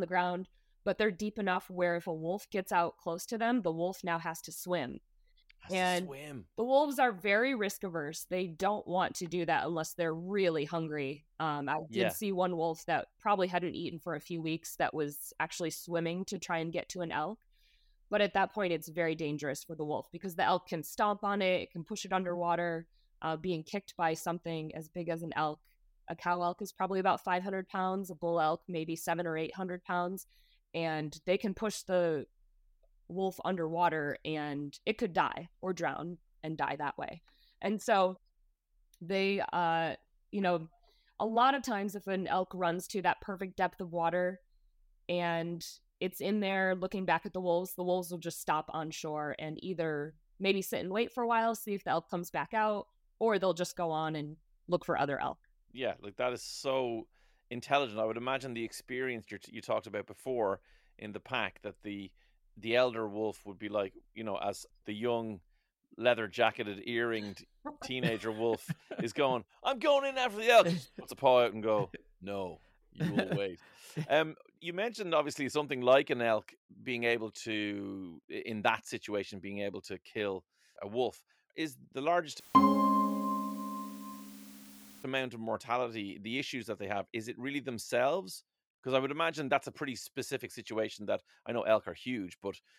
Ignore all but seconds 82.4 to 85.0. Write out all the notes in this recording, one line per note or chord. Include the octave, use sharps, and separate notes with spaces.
G#3 C4 C#4 C6